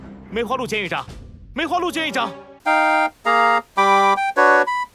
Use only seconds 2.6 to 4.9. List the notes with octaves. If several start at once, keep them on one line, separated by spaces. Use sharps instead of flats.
D#4 F5 G5
A#3 G#4 F5 A#5
G3 G5 B5 D6
G5
D4 F#4 B4 C#5
B5